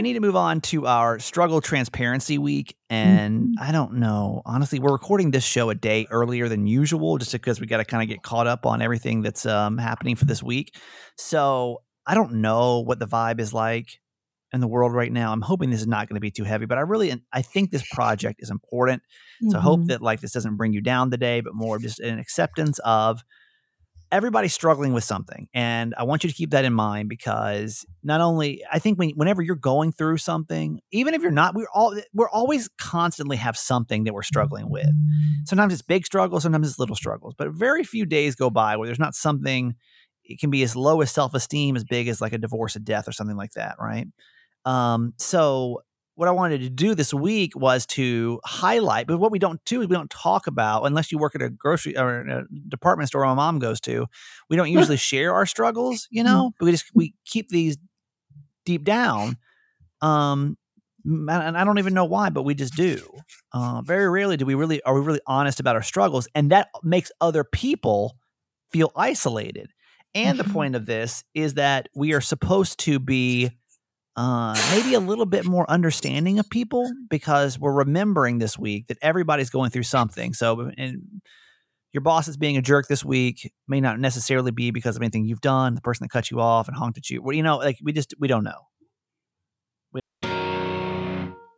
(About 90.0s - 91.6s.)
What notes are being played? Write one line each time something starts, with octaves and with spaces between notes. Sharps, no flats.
F#2 D#3 F#3 A#4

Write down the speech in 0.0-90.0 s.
need to move on to our struggle transparency week. And Mhm. I don't know. Honestly, we're recording this show a day earlier than usual just because we got to kind of get caught up on everything that's um, happening for this week. So I don't know what the vibe is like in the world right now. I'm hoping this is not going to be too heavy, but I really, I think this project is important. So I hope Mhm. that like this doesn't bring you down today, but more just an acceptance of everybody's struggling with something. And I want you to keep that in mind because not only I think when, whenever you're going through something, even if you're not, we're all we're always constantly have something that we're struggling with. Sometimes it's big struggles, sometimes it's little struggles, but very few days go by where there's not something. It can be as low as self esteem, as big as like a divorce, a death, or something like that, right? Um, so what I wanted to do this week was to highlight, but what we don't do is we don't talk about unless you work at a grocery or a department store my mom goes to. We don't usually share our struggles, you know, but we just we keep these deep down. Um, and I don't even know why, but we just do. Uh, very rarely do we really are we really honest about our struggles, and that makes other people feel isolated. And the Mhm. point of this is that we are supposed to be uh, maybe a little bit more understanding of people because we're remembering this week that everybody's going through something. So, and your boss is being a jerk this week may not necessarily be because of anything you've done. The person that cut you off and honked at you, well, you know, like we just we don't know. We